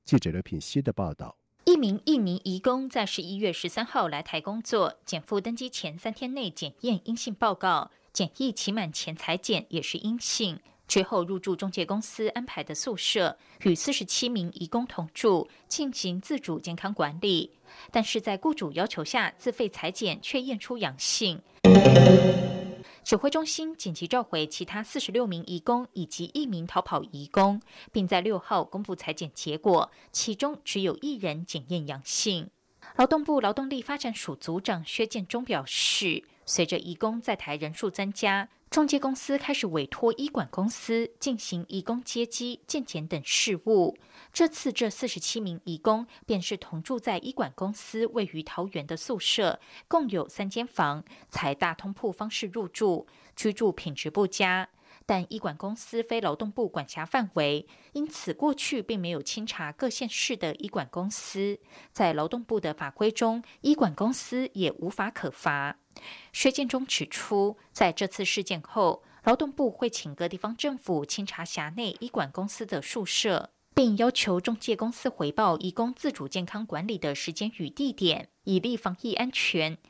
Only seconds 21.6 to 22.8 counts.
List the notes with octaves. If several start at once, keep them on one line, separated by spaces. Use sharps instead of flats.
F#2
G3
C3
F3
F#3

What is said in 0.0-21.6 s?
记者刘品希的报道：一名印尼移工在十一月十三号来台工作，检附登机前三天内检验阴性报告，检疫期满前裁检也是阴性。之后入住中介公司安排的宿舍，与四十七名移工同住，进行自主健康管理。但是在雇主要求下，自费裁剪却验出阳性。